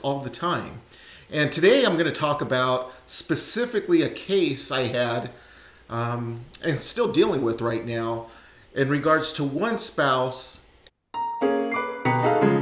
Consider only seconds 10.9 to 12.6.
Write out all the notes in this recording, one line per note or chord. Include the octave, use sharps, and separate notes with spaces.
A#5
A#3 C#4 G#4
B4 D6 C7
B2 G4 B4 A#5 B6 C#7
D#4 F#4 G#4 A4 F5
C#3 F3 G#3